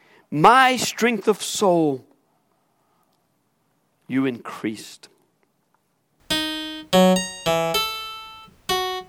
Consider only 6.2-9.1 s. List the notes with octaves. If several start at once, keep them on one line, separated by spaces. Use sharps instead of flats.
D#4
F#3
A#5
E3
A4
F#4